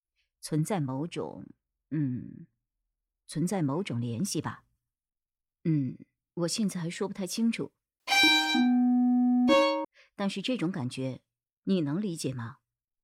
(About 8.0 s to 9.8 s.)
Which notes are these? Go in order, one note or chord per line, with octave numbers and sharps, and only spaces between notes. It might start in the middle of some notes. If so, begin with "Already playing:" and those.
G5
D#4
B3
D#4 C#5